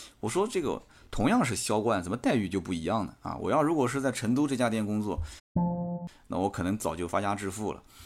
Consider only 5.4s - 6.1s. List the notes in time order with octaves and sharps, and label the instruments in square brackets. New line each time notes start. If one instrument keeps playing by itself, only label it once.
[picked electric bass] F3